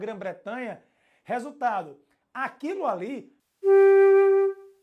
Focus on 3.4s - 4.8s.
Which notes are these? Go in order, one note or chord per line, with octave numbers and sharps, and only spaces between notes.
G4